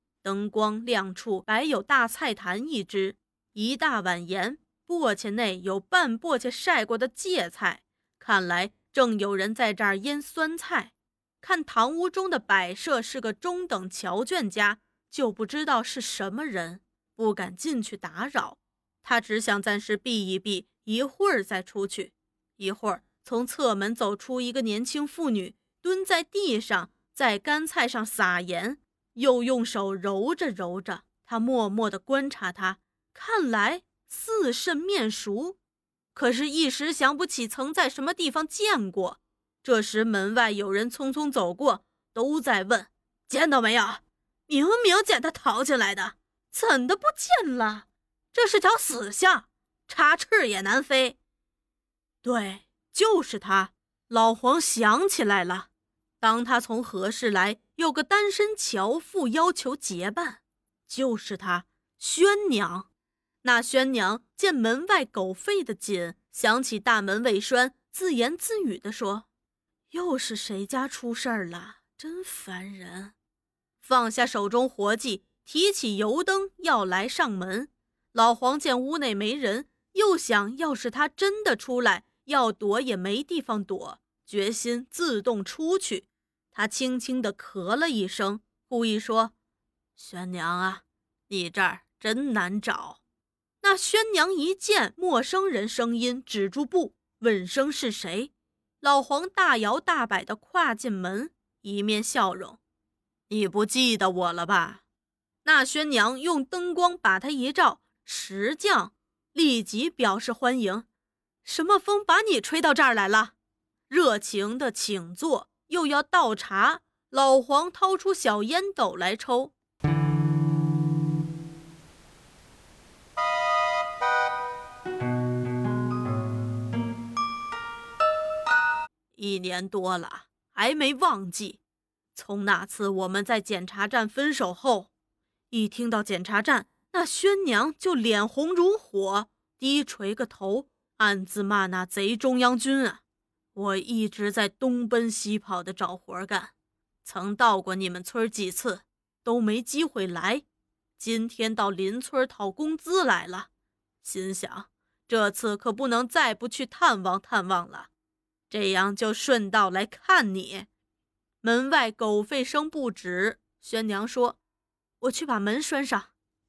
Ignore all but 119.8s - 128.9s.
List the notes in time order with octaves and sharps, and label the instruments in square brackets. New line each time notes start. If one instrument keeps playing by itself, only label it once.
[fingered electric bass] D3 E3
[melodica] D#5 F5 B5 D#6
B4 D#5 F#5 G5
[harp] F#4
B2
B2
G#3
D#6
A2
A#3
[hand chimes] D6
[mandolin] A#4
[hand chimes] D#5 [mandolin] E6
[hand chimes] A#5 [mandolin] D#6 F6 F#6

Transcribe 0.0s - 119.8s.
灯光亮处摆有大菜坛一只，一大碗盐，簸箕内有半簸箕晒过的芥菜，看来正有人在这儿腌酸菜。看堂屋中的摆设是个中等乔眷家，就不知道是什么人，不敢进去打扰。他只想暂时避一避，一会儿再出去。一会儿，从侧门走出一个年轻妇女，蹲在地上，在干菜上撒盐。又用手揉着揉着，他默默地观察他，看来似甚面熟，可是，一时想不起曾在什么地方见过。这时，门外有人匆匆走过，都在问：“见到没有？明明见他逃进来的，怎的不见了？这是条死巷，插翅也难飞。”对，就是他。老黄想起来了，当他从何氏来。有个单身樵妇要求结伴，就是她，宣娘。那宣娘见门外狗吠的紧，想起大门未拴，自言自语地说：“又是谁家出事儿了？真烦人！放下手中活计，提起油灯要来上门。老黄见屋内没人，又想要是他真的出来，要躲也没地方躲，决心自动出去。他轻轻地咳了一声，故意说：“宣娘啊，你这儿真难找。”那宣娘一见陌生人声音，止住步，问声是谁。老黄大摇大摆地跨进门，一面笑容：“你不记得我了吧？”那宣娘用灯光把他一照，石匠立即表示欢迎：“什么风把你吹到这儿来了？”热情的请坐，又要倒茶。老黄掏出小烟斗来抽，